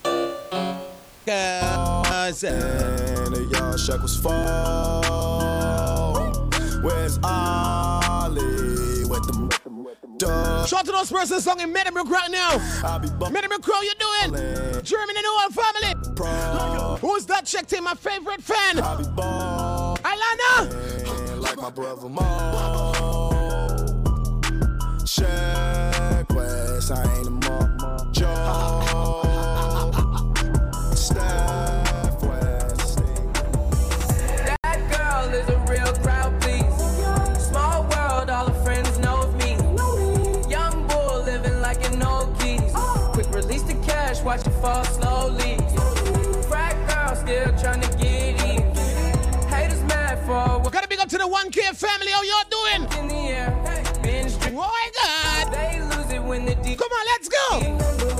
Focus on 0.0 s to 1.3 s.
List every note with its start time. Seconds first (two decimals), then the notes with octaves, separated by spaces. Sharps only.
0.05 C#2 D5
0.52 C#3 F#3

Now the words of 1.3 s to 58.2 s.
And the yard shack was fall. Where's Ollie dog? shout to those persons song in Meadowbrook right now. I be bumping Meadowbrook, how you doing? German and whole family. pro. Who's that check team? My favorite fan. Alana. like my brother Mo. Shaq West, I ain't a. Joe. Watch it fall slowly. Frat girl still trying to get in. Haters mad for what Gotta big up to the 1K family. How y'all doing? in the air. Binge Oh my God. They lose it when the deep Come on, let's go.